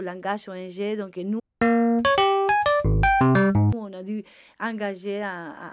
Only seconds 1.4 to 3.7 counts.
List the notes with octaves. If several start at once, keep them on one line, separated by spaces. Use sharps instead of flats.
A#3
C#5
G4
G#5
D5
G#1
G5
C3
G3
G#2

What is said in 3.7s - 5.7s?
on a dû engager un,